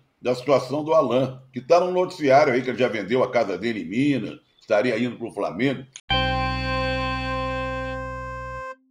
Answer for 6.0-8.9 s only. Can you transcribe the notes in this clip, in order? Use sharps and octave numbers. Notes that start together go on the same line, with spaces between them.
B1 C4 C5 G5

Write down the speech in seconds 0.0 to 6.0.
da situação do Alain, que está no noticiário aí que ele já vendeu a casa dele em Minas, estaria indo para o Flamengo.